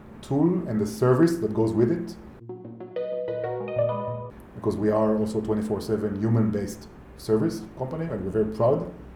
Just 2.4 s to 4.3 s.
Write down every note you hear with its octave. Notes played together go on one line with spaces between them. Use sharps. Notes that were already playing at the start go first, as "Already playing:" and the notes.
Already playing: A#2
F#3
A#2
F#3
F#3 B4 D#5
F#3
A#2 B4 D#5
A#2 F#4 A#4
G#3
D#5
A#2 D5
G#3 B4 D#5
A#2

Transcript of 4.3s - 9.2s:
because we are also 24/7 human-based service company, and we're very proud